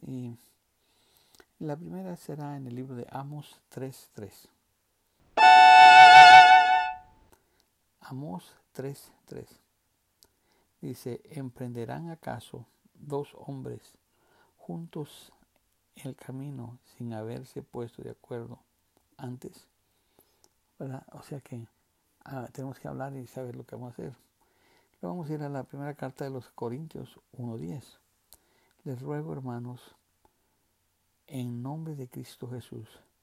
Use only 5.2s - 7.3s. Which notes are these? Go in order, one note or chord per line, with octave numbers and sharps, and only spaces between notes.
F#5 A5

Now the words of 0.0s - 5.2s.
Y la primera será en el libro de Amos 3.3.